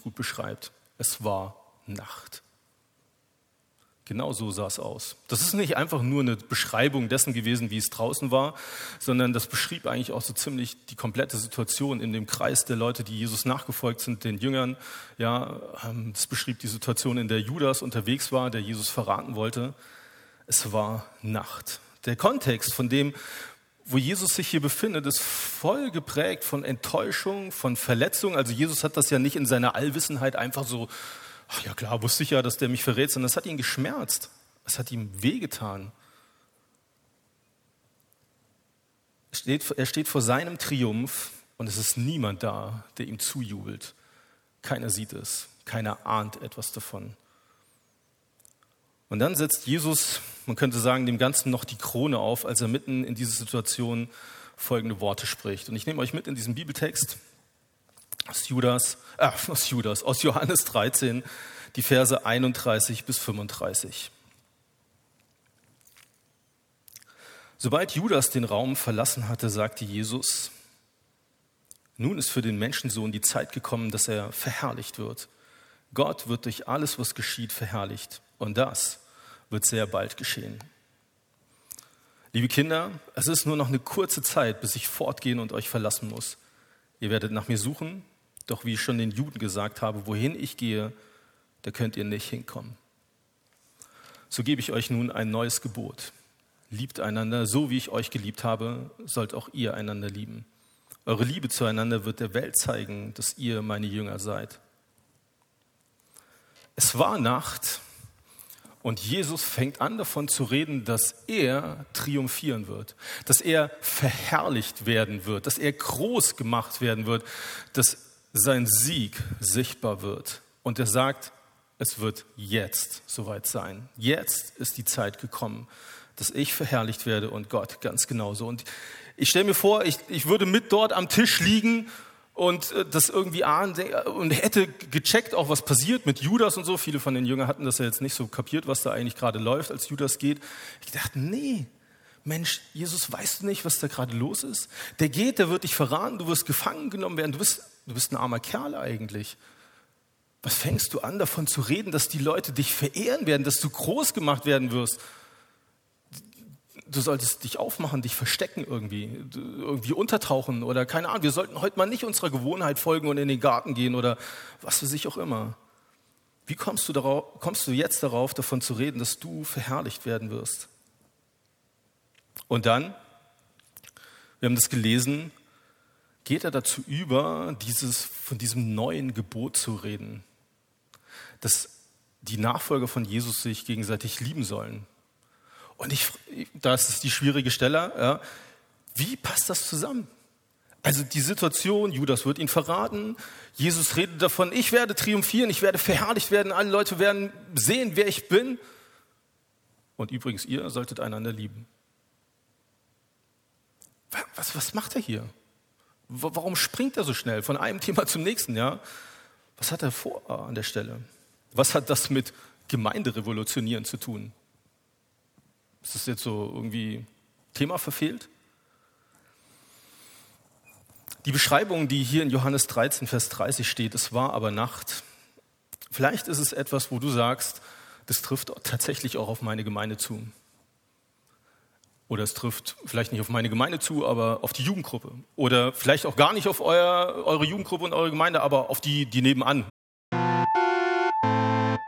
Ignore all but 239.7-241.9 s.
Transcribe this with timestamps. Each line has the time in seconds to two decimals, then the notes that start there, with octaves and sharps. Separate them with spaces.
240.12 B2 F3 A5
240.55 F4 F#4
241.23 A2 C4